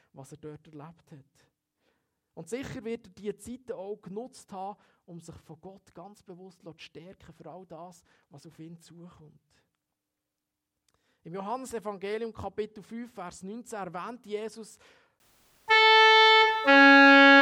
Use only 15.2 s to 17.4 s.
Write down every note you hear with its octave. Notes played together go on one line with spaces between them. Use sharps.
A4
C#4